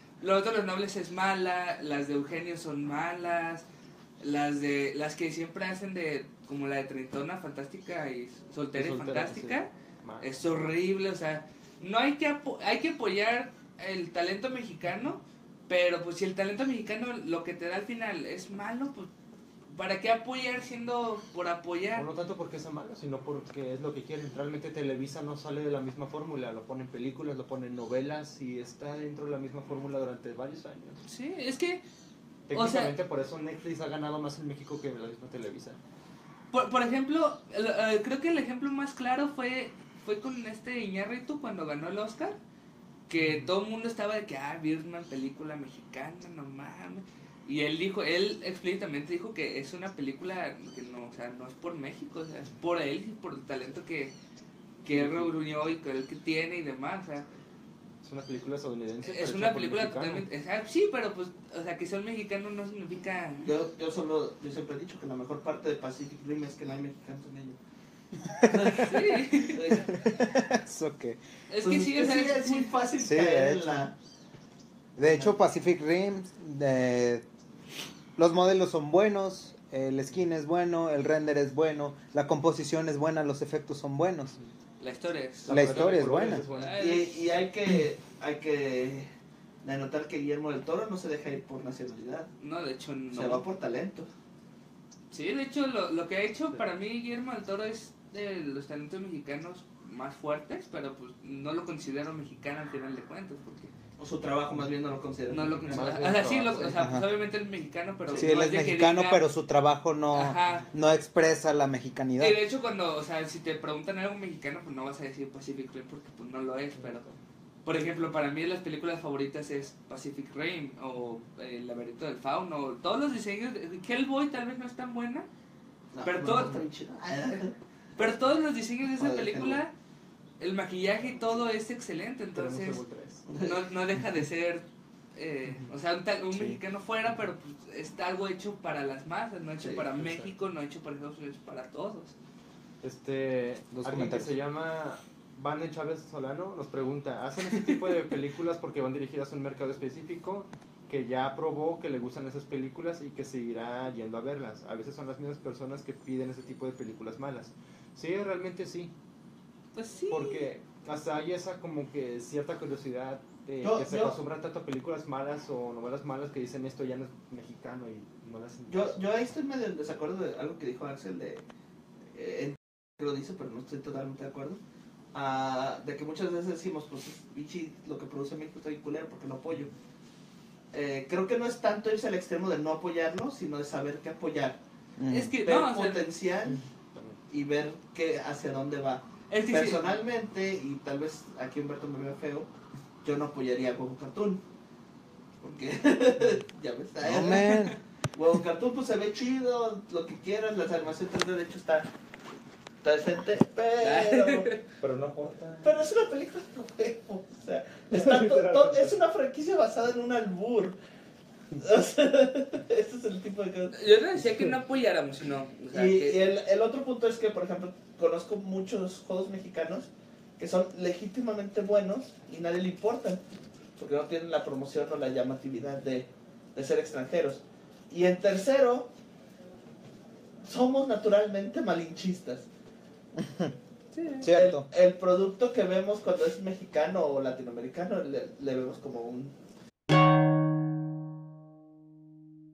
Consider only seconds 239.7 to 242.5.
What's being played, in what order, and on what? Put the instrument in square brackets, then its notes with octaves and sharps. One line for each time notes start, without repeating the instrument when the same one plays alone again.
[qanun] D#3 C#5 F#5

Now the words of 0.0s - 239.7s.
los otros los nobles es mala, las de Eugenio son malas, las de las que siempre hacen de como la de Trintona fantástica y soltera y, Soltera, fantástica Es horrible, o sea, no hay que hay que apoyar el talento mexicano, pero pues si el talento mexicano lo que te da al final es malo, pues ¿para qué apoyar siendo por apoyar? no tanto porque sea malo, sino porque es lo que quieren. Realmente Televisa no sale de la misma fórmula, lo pone en películas, lo pone en novelas y está dentro de la misma fórmula durante varios años. Sí, es que Técnicamente por eso Netflix ha ganado más en México que la misma Televisa. Por, por ejemplo, eh, creo que el ejemplo más claro fue fue con este Iñárritu cuando ganó el Oscar, que todo el mundo estaba de que, ah, Birdman, película mexicana, no mames. Y él dijo, él explícitamente dijo que es una película que no, o sea, no es por México, o sea, es por él y por el talento que, que él reunió y que él que tiene y demás, o sea, Es una película estadounidense. es una película totalmente, o sea, sí, pero pues, o sea, que sea un mexicano no significa... Yo, yo solo, yo siempre he dicho que la mejor parte de Pacific Rim es que no hay mexicanos en ello. Sí, Eso que. es que Pues sí, es muy fácil Sí, de caer en hecho. la... De hecho, Pacific Rim, eh, los modelos son buenos, el skin es bueno, el render es bueno, la composición es buena, los efectos son buenos. la historia es... La historia es buena. Y, y hay que hay que denotar que Guillermo del Toro no se deja ir por nacionalidad, No, de hecho no. se va por talento. Sí, de hecho lo, lo que ha hecho para mí Guillermo del Toro es de los talentos mexicanos más fuertes, pero pues no lo considero mexicano al final de cuentas, porque O su trabajo más bien no lo considera. no lo considero... O sea, sí, lo- o sea, pues, obviamente es mexicano, pero... Sí, no él es mexicano, diga- pero su trabajo no, Ajá. no expresa la mexicanidad. Y de hecho cuando, o sea, si te preguntan algo mexicano, pues no vas a decir Pacific Rim porque pues no lo es, pero... Por ejemplo, para mí las películas favoritas es Pacific Rim o eh, El laberinto del fauno, todos los diseños... Hellboy tal vez no es tan buena, No, pero no, todo-. Pero todos los diseños de esa película, el maquillaje y todo es excelente, entonces Hellboy 3. no, no deja de ser, eh, o sea, un, tal- un Sí. mexicano fuera, pero pues, está algo hecho para las masas, no hecho Sí, para exacto. México, no hecho para Estados Unidos, para todos. Este, alguien que comentarios. se llama Vane Chávez Solano nos pregunta, ¿hacen este tipo de películas porque van dirigidas a un mercado específico que ya probó que le gustan esas películas y que seguirá yendo a verlas? A veces son las mismas personas que piden ese tipo de películas malas. Sí, realmente sí, Pues sí. porque hasta hay esa como que cierta curiosidad de Yo- que se yo- acostumbran tanto a películas malas o novelas malas que dicen esto ya no es mexicano y no las Yo, yo ahí estoy medio en desacuerdo de algo que dijo Axel de eh, lo dice, pero no estoy totalmente de acuerdo. Ah, de que muchas veces decimos, pues bichi, lo que produce México está bien culero porque lo apoyo. Eh, creo que no es tanto irse al extremo de no apoyarlo, sino de saber qué apoyar. Mm. Es que, Ver no, o sea, potencial también. Y ver qué, hacia dónde va. es que sí, Personalmente, y tal vez aquí Humberto me vea feo, yo no apoyaría a Goku Cartoon. Porque, ya ves, No, man. Huevo Cartoon pues se ve chido, lo que quieras, la animación 3D de hecho está, está decente, pero, Pero no importa. pero es una película de huevo, o sea, está to- to- es una franquicia basada en un albur. O sea, ese es el tipo de cosas. Yo no decía que no apoyáramos, sino. O sea, Y, que- y el, el otro punto es que, por ejemplo, conozco muchos juegos mexicanos que son legítimamente buenos y nadie le importan, porque no tienen la promoción o la llamatividad de, de ser extranjeros. Y en tercero, somos naturalmente malinchistas. Cierto. El, el producto que vemos cuando es mexicano o latinoamericano le, le vemos como un...